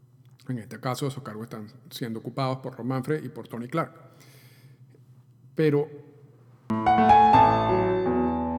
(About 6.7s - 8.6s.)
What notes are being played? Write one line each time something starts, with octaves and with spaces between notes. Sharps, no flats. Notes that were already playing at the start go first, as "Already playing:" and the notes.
Already playing: A2
F#5
A3
G#5
A1 A5
F#3
E2